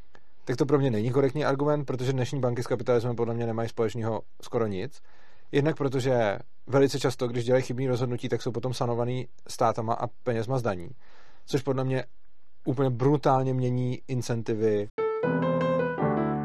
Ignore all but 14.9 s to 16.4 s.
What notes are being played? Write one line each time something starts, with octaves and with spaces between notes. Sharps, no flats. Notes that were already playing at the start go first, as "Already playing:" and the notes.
A4
E1 E2 C3 B4
C5
C5
B4
D2 D3 A3 D4 F#4 G4
E4